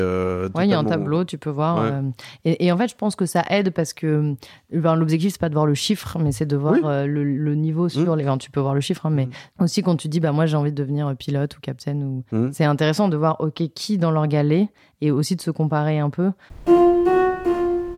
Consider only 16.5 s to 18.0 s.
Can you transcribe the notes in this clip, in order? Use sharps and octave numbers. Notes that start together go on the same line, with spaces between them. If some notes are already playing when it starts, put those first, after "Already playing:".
F4
F#4
F4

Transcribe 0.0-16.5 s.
euh, Ouais, il y a un tableau, tu peux voir. Ouais. euh, et, et en fait, je pense que ça aide parce que ben, l'objectif, c'est pas de voir le chiffre, mais c'est de voir Oui. euh, le, le niveau sur les. enfin, tu peux voir le chiffre, hein, mais Mm. aussi quand tu dis, bah, moi, j'ai envie de devenir pilote ou capitaine, ou... Mm. c'est intéressant de voir, OK, qui dans leur galet, et aussi de se comparer un peu